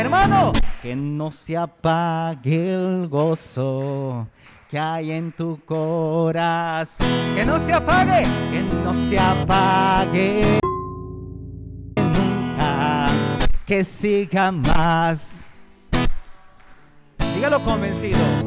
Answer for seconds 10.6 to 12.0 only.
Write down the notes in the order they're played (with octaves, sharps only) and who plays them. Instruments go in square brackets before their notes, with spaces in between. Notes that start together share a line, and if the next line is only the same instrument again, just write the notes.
[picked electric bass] A1 F2 C#3 [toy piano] F#4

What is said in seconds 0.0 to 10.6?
Hermano, que no se apague el gozo que hay en tu corazón. Que no se apague, que no se apague